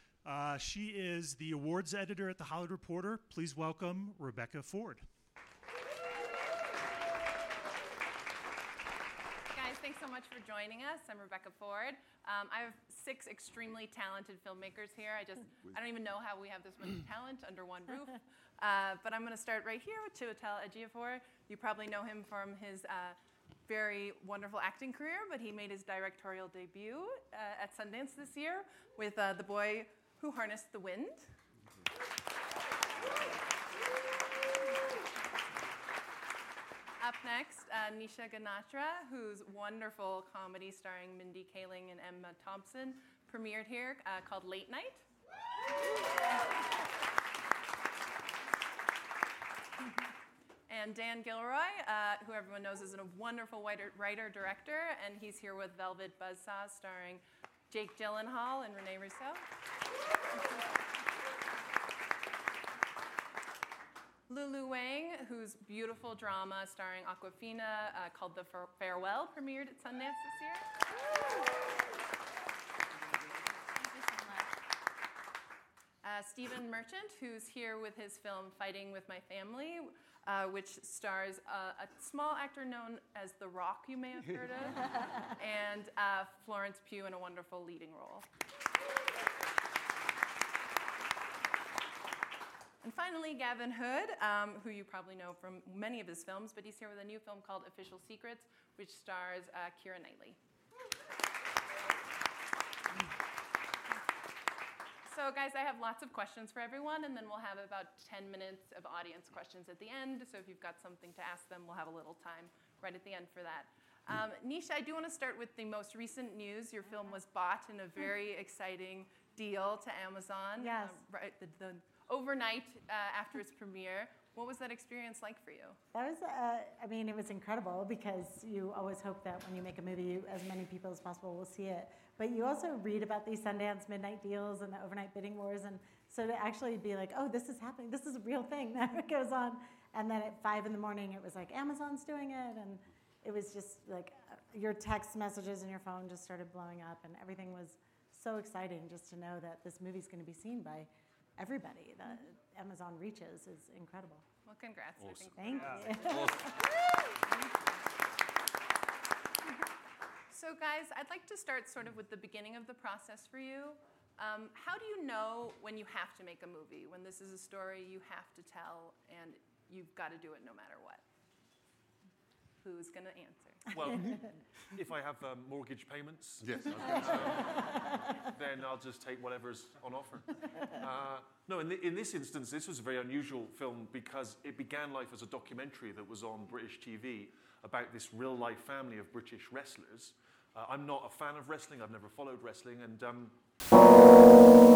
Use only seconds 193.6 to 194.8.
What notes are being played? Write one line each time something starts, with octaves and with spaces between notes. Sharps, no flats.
A#2 F#3 B3 D#4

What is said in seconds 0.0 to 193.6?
Uh, she is the awards editor at the Hollywood Reporter. Please welcome Rebecca Ford. Guys, thanks so much for joining us. I'm Rebecca Ford. Um, I have six extremely talented filmmakers here. I just, I don't even know how we have this much talent under one roof. Uh, but I'm going to start right here with Chiwetel Ejiofor. You probably know him from his uh, very wonderful acting career, but he made his directorial debut uh, at Sundance this year with uh, The Boy Who Harnessed the Wind. Up next, uh, Nisha Ganatra, whose wonderful comedy starring Mindy Kaling and Emma Thompson premiered here uh, called Late Night. And Dan Gilroy, uh, who everyone knows is a wonderful writer, director, and he's here with Velvet Buzzsaw, starring Jake Gyllenhaal and Rene Russo. Lulu Wang, whose beautiful drama starring Awkwafina uh, called The Farewell premiered at Sundance this year. Uh, Stephen Merchant, who's here with his film Fighting with My Family, uh, which stars uh, a small actor known as The Rock, you may have heard of, and uh, Florence Pugh in a wonderful leading role. And finally, Gavin Hood, um, who you probably know from many of his films, but he's here with a new film called Official Secrets, which stars uh, Keira Knightley. So, guys, I have lots of questions for everyone, and then we'll have about 10 minutes of audience questions at the end. So, if you've got something to ask them, we'll have a little time right at the end for that. Um, Nisha, I do want to start with the most recent news. Your film was bought in a very exciting deal to Amazon. Yes. uh, right, the, the overnight uh, after its premiere. What was that experience like for you? That was, uh, I mean, it was incredible because you always hope that when you make a movie, as many people as possible will see it. But you also read about these Sundance midnight deals and the overnight bidding wars. And so to actually be like, oh, this is happening, this is a real thing that goes on. And then at five in the morning, it was like, Amazon's doing it. And it was just like uh, your text messages and your phone just started blowing up. And everything was so exciting just to know that this movie's going to be seen by everybody that Amazon reaches is incredible. Well, congrats. I Awesome. think Thank you. So, guys, I'd like to start sort of with the beginning of the process for you. Um, how do you know when you have to make a movie, when this is a story you have to tell and you've got to do it no matter what? Who's going to answer? Well, if I have um, mortgage payments, Yes. um, then I'll just take whatever's on offer. Uh, no, in, th- in this instance, this was a very unusual film because it began life as a documentary that was on British TV about this real life family of British wrestlers. Uh, I'm not a fan of wrestling, I've never followed wrestling, and, um,